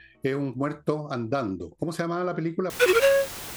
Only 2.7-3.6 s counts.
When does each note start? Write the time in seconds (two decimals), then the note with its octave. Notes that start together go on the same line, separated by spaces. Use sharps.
2.80 B4
2.87 F#4
2.94 A#4
3.01 C#5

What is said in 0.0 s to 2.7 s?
Es un muerto andando. ¿Cómo se llamaba la película?